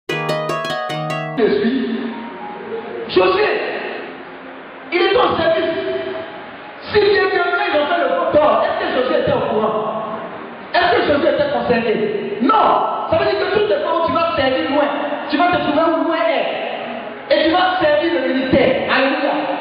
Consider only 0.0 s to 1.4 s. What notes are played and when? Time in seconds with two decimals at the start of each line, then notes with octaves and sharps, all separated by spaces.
0.09 D#3 A#3 G#4 B4
0.29 B4 D#5
0.49 C#5 E5
0.65 G#5
0.70 D#5 F#5
0.89 D#3 A#3 D#5 F#5
1.10 C#5 E5